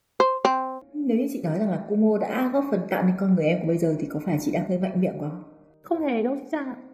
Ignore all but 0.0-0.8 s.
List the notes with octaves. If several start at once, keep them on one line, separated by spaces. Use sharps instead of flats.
C5
C4